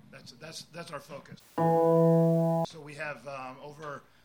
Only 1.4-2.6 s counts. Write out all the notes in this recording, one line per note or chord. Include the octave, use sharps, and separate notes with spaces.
E3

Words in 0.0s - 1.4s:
That's that's that's our focus.